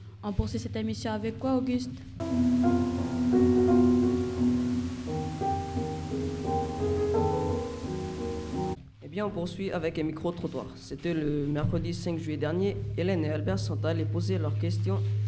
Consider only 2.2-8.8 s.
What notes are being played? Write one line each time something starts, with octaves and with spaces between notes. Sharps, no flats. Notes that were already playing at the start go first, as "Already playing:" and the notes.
Already playing: F1 E4
E2 B2
F1 F4
E2 B2
F1 F#4
F#4
E2 B2 F4
F1 F#4
E2 B2
F1
D#2 D#3
F1 G4
D#2 D#3
F1 G#4
D#2 D#3 G4
F1 G#4
G#4
D#2 D#3 A4
B4
D#2
D#3 F#3
D#2
D#3 F#3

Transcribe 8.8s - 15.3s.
Eh bien, on poursuit avec un micro-trottoir. C'était le mercredi 5 juillet dernier. Hélène et Albert sont allés poser leurs questions